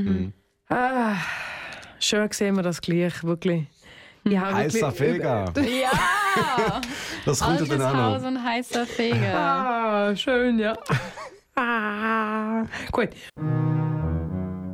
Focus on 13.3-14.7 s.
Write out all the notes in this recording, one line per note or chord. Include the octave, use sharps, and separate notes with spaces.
B2 D#3
E2
F#2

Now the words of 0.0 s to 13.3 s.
Mhm. Mhm. Ah, schön sehen wir das gleich, wirklich. Ich Heißer Feger. Ja! Das kommt ja Altes dann auch Haus noch. und heißer Feger. Ah, schön, ja. Ah, gut.